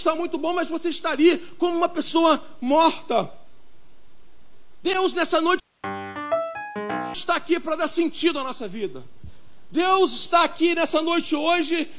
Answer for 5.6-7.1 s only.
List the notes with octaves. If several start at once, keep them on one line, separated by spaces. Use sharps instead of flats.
G2
D4
E5
G#5
G#3
B1